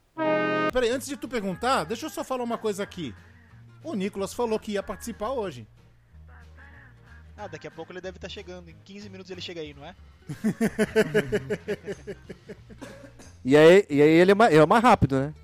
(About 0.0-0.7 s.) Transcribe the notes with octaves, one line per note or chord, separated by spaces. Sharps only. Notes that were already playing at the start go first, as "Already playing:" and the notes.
C3 F3 G#3 D#4